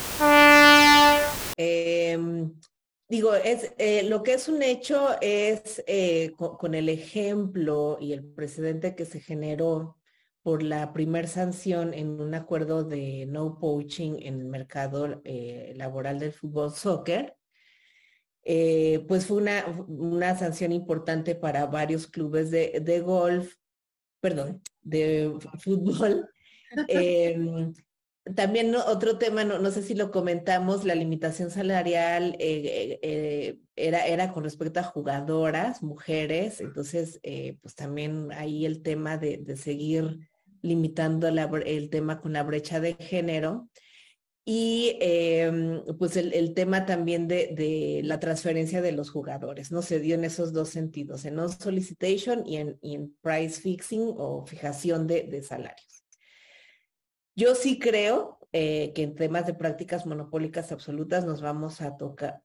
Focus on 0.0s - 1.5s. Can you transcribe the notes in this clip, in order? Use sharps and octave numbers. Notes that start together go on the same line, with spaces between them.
D4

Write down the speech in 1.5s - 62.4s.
Em, digo, es eh, lo que es un hecho es eh, con, el ejemplo y el precedente que se generó por la primer sanción en un acuerdo de no poaching en el mercado eh, laboral del fútbol soccer, eh, pues fue una, una, sanción importante para varios clubes de, de golf, perdón, de fútbol. Em, también otro tema, no, no, sé si lo comentamos, la limitación salarial eh, eh, era, era con respecto a jugadoras, mujeres, entonces pues también ahí el tema de, de seguir limitando el tema con la brecha de género. Y em, pues el, tema también de, la transferencia de los jugadores, ¿no? Se dio en esos dos sentidos, en non-solicitation y en, price fixing o fijación de, salarios. Yo sí creo eh, que en temas de prácticas monopólicas absolutas nos vamos a tocar,